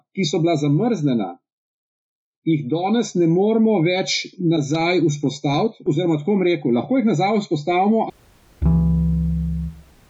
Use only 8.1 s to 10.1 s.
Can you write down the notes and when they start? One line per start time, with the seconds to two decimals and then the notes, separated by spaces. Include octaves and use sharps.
8.62 C#2 E3